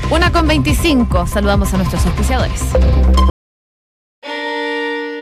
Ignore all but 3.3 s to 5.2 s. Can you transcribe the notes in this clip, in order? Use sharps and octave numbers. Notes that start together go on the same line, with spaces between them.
D4 A#4